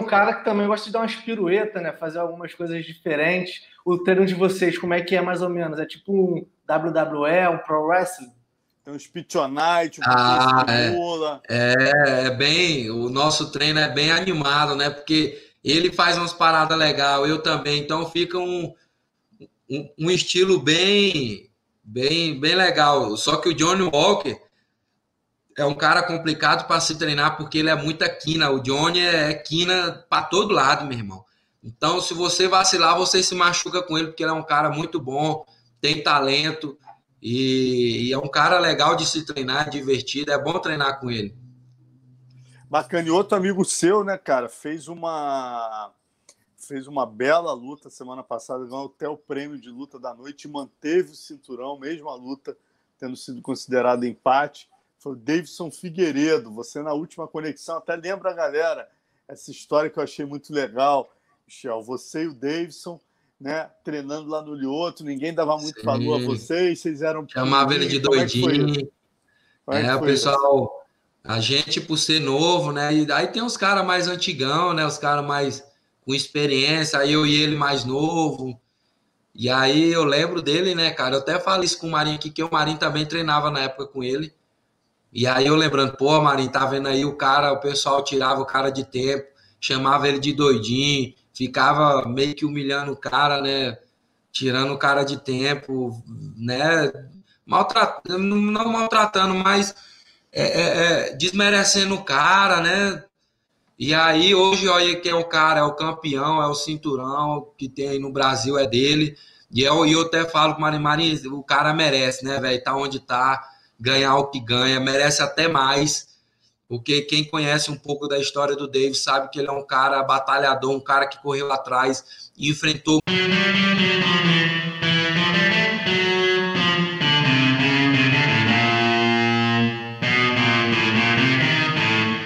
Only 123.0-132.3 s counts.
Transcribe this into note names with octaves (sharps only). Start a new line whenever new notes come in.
F#3
G3
G3
F#3
F3
E3
E3
F3
G3
A3
F#3
F3
D3
C3
C#3
C3
D3
A2
A#2
B2
A#2
A2
A#2
C3
D#3
A2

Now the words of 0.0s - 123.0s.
cara que também gosta de dar umas piruetas, né? Fazer algumas coisas diferentes. O treino de vocês, como é que é mais ou menos? É tipo um WWE, um Pro Wrestling? Tem um Spitionite, um ah, é, é, é bem. O nosso treino é bem animado, né? Porque ele faz umas paradas legais, eu também. Então fica um, um, um estilo bem, bem, bem legal. Só que o Johnny Walker é um cara complicado para se treinar porque ele é muita quina. O Johnny é quina para todo lado, meu irmão. Então, se você vacilar, você se machuca com ele, porque ele é um cara muito bom, tem talento e, e é um cara legal de se treinar, divertido. É bom treinar com ele. Bacana. E outro amigo seu, né, cara, fez uma fez uma bela luta semana passada, ganhou até o prêmio de luta da noite manteve o cinturão, mesmo a luta tendo sido considerada empate. Foi o Davidson Figueiredo. Você, na última conexão, até lembra, galera, essa história que eu achei muito legal, Michel. Você e o Davidson, né, treinando lá no Lioto, ninguém dava muito Sim. valor a vocês, vocês eram. Chamava ele de é doidinho. É, é o pessoal, a gente, por ser novo, né? E aí tem os caras mais antigão, né? Os caras mais com experiência, eu e ele mais novo. E aí eu lembro dele, né, cara? Eu até falo isso com o Marinho aqui, que o Marinho também treinava na época com ele. E aí eu lembrando, pô, Marinho, tá vendo aí o cara, o pessoal tirava o cara de tempo, chamava ele de doidinho, ficava meio que humilhando o cara, né? Tirando o cara de tempo, né? Maltratando, não maltratando, mas é, é, é, desmerecendo o cara, né? E aí, hoje, olha quem é o cara, é o campeão, é o cinturão que tem aí no Brasil, é dele. E eu, eu até falo com o Marinho, Marinho, o cara merece, né, velho? Tá onde tá ganhar o que ganha, merece até mais, porque quem conhece um pouco da história do Davis sabe que ele é um cara batalhador, um cara que correu atrás, enfrentou